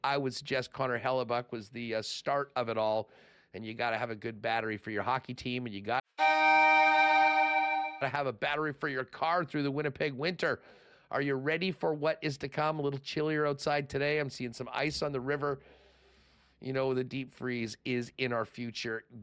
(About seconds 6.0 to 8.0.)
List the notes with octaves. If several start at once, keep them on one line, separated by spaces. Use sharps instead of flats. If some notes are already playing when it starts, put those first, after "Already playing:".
D#4 G5